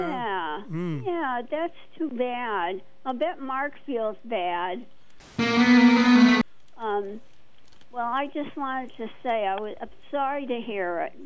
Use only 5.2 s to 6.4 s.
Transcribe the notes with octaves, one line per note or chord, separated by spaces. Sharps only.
A#3
B3
A#3
B3
A3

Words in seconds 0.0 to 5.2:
yeah, Mm. yeah, that's too bad. I'll bet Mark feels bad.